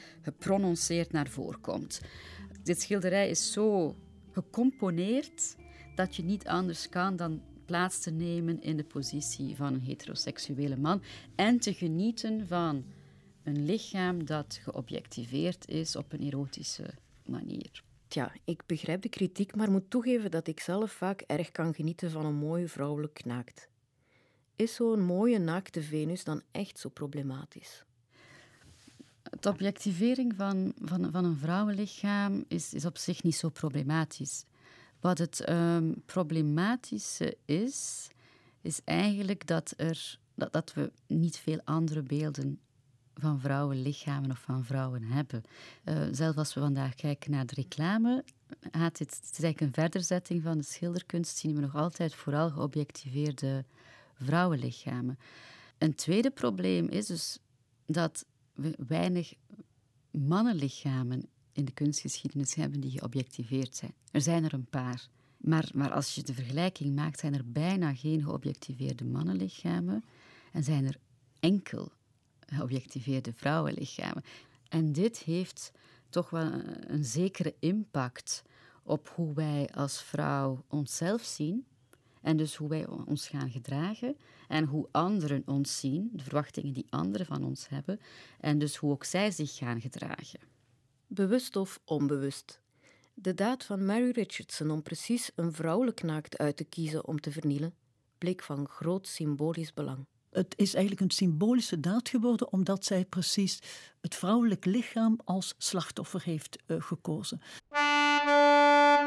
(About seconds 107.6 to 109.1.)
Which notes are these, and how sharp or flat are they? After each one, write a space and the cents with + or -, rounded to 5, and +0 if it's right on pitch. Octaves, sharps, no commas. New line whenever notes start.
D4 -10
D4 -20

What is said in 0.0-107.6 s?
geprononceerd naar voren komt. Dit schilderij is zo gecomponeerd dat je niet anders kan dan plaats te nemen in de positie van een heteroseksuele man en te genieten van een lichaam dat geobjectiveerd is op een erotische manier. Tja, ik begrijp de kritiek, maar moet toegeven dat ik zelf vaak erg kan genieten van een mooie vrouwelijk naakt. Is zo'n mooie naakte Venus dan echt zo problematisch? De objectivering van, van, van een vrouwenlichaam is, is op zich niet zo problematisch. Wat het um, problematische is, is eigenlijk dat, er, dat, dat we niet veel andere beelden van vrouwenlichamen of van vrouwen hebben. Uh, zelfs als we vandaag kijken naar de reclame, het, het is eigenlijk een verderzetting van de schilderkunst, zien we nog altijd vooral geobjectiveerde vrouwenlichamen. Een tweede probleem is dus dat we weinig mannenlichamen in de kunstgeschiedenis hebben die geobjectiveerd zijn. Er zijn er een paar. Maar, maar als je de vergelijking maakt, zijn er bijna geen geobjectiveerde mannenlichamen en zijn er enkel geobjectiveerde vrouwenlichamen. En dit heeft toch wel een zekere impact op hoe wij als vrouw onszelf zien en dus hoe wij ons gaan gedragen en hoe anderen ons zien, de verwachtingen die anderen van ons hebben en dus hoe ook zij zich gaan gedragen. Bewust of onbewust. De daad van Mary Richardson om precies een vrouwelijk naakt uit te kiezen om te vernielen, bleek van groot symbolisch belang. Het is eigenlijk een symbolische daad geworden omdat zij precies het vrouwelijk lichaam als slachtoffer heeft uh, gekozen.